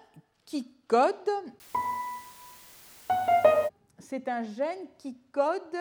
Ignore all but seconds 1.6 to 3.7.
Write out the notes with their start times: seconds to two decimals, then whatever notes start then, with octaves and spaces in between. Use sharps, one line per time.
1.75 B5
3.10 F#5
3.28 F5
3.44 D#5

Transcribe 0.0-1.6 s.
qui code,